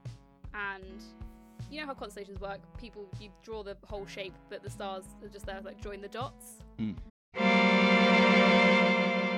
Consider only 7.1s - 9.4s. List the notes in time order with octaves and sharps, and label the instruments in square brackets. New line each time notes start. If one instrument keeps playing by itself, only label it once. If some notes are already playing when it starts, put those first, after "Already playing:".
[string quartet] F#3 G3 A#3 C5 D5 F5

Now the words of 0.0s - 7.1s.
and you know how constellations work people you draw the whole shape but the stars are just there like join the dots Mm.